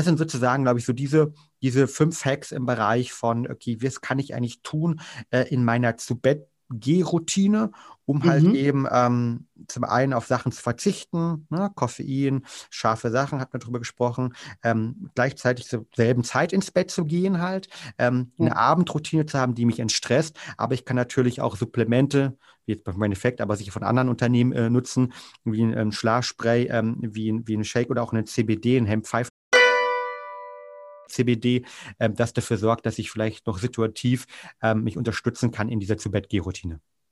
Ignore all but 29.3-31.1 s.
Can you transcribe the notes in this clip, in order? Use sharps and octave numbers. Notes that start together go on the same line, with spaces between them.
B4 D5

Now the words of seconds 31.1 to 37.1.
CBD, ähm, das dafür sorgt, dass ich vielleicht noch situativ ähm, mich unterstützen kann in dieser Zu-Bett-Geh-Routine.